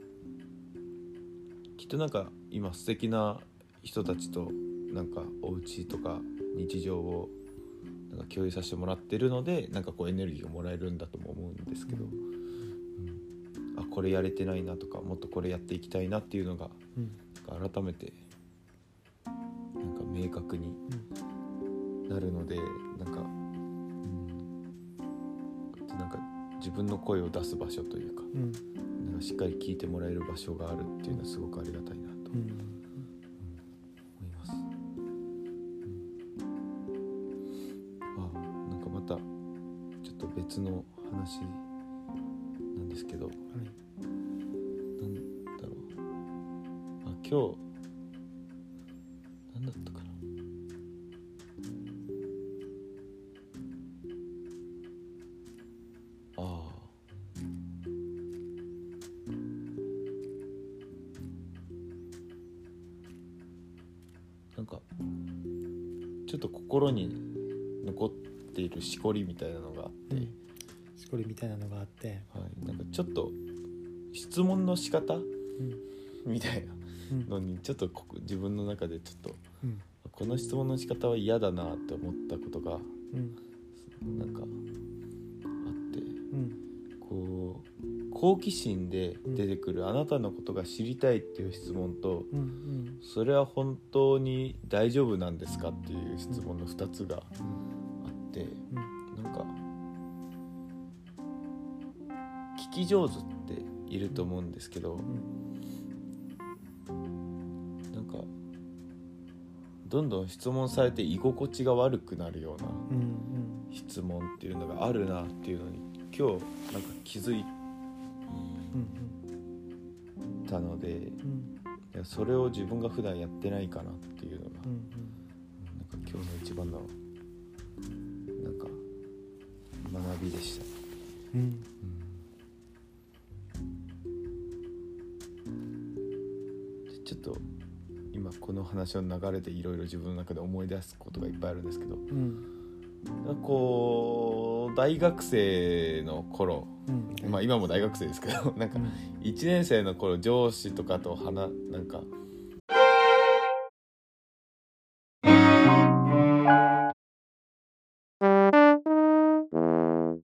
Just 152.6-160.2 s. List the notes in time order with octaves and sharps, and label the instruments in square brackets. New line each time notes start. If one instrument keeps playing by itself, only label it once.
[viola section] A#4 C5 G5
[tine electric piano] G#2 [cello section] F#3 C#4 D#4
[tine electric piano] C3 F#5 C6
[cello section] D3
[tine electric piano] F5 G#5 F#6
[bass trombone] G3
D4
D#4
E2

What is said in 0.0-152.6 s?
ん。きっとなんか今素敵な人たちとなんかお家とか日常をなんか共有させてもらってるのでなんかこうエネルギーをもらえるんだとも思うんですけど、うん。あこれやれてないなとかもっとこれやっていきたいなっていうのがうん。改めて明確になるのでなんか、うん、なんか自分の声を出す場所というかうん。なんかしっかり聞いてもらえる場所があるっていうのはすごくありがたいなと思いうんます。うん。ああなんかまたちょっと別の話なんですけどはい。なんだろう。あ今日ちょっと心に残っているしこりみたいなのがあって、うん。しこりみたいなのがあって。はい、なんかちょっと質問の仕方うん。みたいなうんのにちょっと自分の中でちょっとうん。この質問の仕方は嫌だなって思ったことがうん。なんかあって。うん好奇心で出てくるあなたのことが知りたいっていう質問とうんうん。それは本当に大丈夫なんですかっていう質問の2つがあってうん。なんか聞き上手っていると思うんですけどうん。なんかどんどん質問されて居心地が悪くなるようなうん質問っていうのがあるなっていうのに今日なんか気づいうんたのでうん。いやそれを自分が普段やってないかなっていうのが、うんなんか今日の一番のなんか学びでした、うん。でちょっと今この話の流れでいろいろ自分の中で思い出すことがいっぱいあるんですけど。うん。こう大学生の頃、うん。まあ今も大学生ですけど なんか 1年生の頃上司とかと話なんか